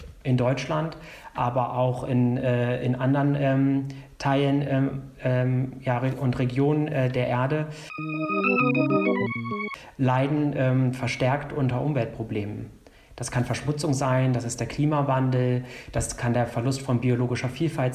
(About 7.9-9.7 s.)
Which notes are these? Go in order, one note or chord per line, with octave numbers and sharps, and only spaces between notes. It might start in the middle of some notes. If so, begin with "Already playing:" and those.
Already playing: D#6
D#3
D#4
G3
B3 E6
C#3 D#6
D#4 D#6
G3 D#6
B3 C#6
B5
A#2
C#6
A#2
G#3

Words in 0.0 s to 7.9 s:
in Deutschland, aber auch in, äh, in anderen ähm, Teilen ähm, ähm, ja, und Regionen äh, der Erde